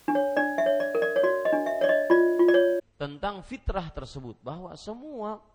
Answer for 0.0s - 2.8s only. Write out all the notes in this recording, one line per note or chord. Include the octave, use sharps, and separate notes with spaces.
D4
C#5
D4 D5
E5
C#5
D5
A#4
D5
C#5
F#4 D5
D#5
D4
E5
C#5 D5
D#5
F4 D5
F4
D5
C#5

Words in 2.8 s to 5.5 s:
tentang fitrah tersebut bahwa semua